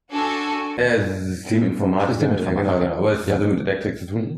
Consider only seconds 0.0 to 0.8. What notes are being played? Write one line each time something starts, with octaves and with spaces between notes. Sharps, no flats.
D4 F#4 A4 G#5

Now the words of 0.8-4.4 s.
Äh, Systeminformatik. Systeminformatik, Ja, genau, ja. genau. Aber es Ja. hatte mit Elektrik zu tun.